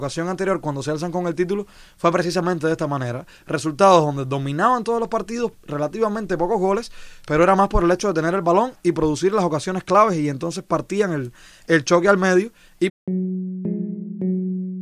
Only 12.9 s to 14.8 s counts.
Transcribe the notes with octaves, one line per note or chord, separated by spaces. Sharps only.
F#3
F3 G#3
F#3